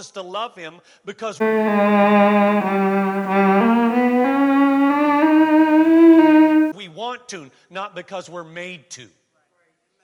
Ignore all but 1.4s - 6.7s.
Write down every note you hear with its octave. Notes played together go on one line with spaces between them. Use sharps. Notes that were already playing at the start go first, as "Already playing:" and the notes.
Already playing: A3
G#3
G3
G3
A#3
B3
C#4
D4
D#4
E4
D#4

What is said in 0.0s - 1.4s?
us to love Him because